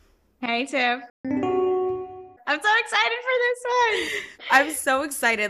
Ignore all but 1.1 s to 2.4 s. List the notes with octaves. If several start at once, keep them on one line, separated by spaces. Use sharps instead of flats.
C4
D4
G4
F#4